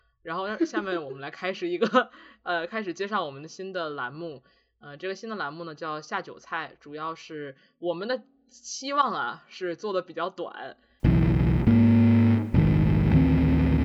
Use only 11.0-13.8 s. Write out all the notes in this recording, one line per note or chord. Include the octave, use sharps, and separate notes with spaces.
F#1 B1 E3
G#2 A#3
F1 A#1 G#2 D#3
A1 D2 D#3 C4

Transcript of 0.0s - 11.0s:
然后下面我们来开始一个呃，开始介绍我们的新的栏目。呃，这个新的栏目呢叫下酒菜，主要是我们的期望啊是做的比较短，